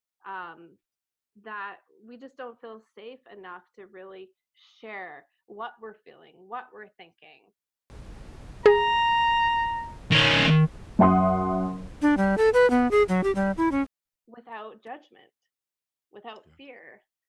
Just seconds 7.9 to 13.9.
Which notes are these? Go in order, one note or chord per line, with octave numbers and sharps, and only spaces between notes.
G#4 A#5
D#3 C#4
F#2 E5 F#5 C6 D#6
D4
G3
A4
B4
B3
G#4
F#3
G4
G3
E4
C#4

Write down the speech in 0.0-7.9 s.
Um, that we just don't feel safe enough to really share what we're feeling, what we're thinking